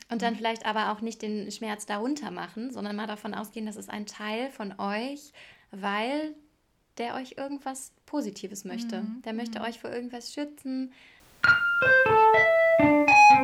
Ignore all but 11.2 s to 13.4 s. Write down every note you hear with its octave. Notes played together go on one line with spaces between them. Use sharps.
F6
C5
A4
E5
D4
G#5
C4